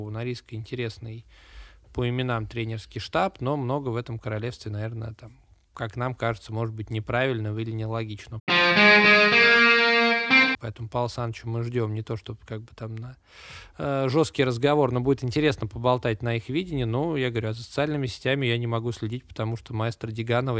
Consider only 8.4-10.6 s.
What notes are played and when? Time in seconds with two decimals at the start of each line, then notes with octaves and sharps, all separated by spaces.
8.49 F3
8.76 G#3
9.04 G#3
9.32 A#3
10.31 C4